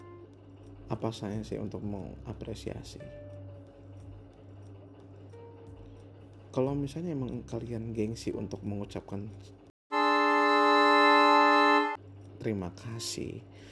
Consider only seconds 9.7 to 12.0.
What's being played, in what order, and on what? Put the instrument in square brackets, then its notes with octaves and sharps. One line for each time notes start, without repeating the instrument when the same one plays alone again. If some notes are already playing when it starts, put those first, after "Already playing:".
[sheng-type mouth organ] D4 G#4 A5 C6 E6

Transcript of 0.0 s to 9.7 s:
apa saya sih untuk mengapresiasi? Kalau misalnya emang kalian gengsi untuk mengucapkan